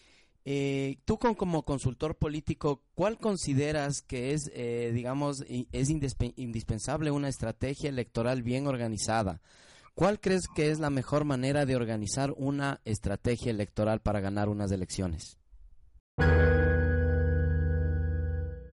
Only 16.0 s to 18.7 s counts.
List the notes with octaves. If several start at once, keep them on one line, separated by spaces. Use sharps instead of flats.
B1 E2 D#3 B4 F#6 G#6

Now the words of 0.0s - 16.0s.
eh, tú como consultor político, ¿cuál consideras que es, eh, digamos, es indispensable una estrategia electoral bien organizada? ¿Cuál crees que es la mejor manera de organizar una estrategia electoral para ganar unas elecciones?